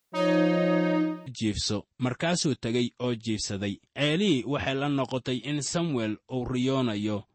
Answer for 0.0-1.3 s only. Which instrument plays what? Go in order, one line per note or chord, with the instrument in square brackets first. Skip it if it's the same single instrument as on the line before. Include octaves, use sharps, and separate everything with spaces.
[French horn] F3 [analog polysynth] D#4 [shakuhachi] C#5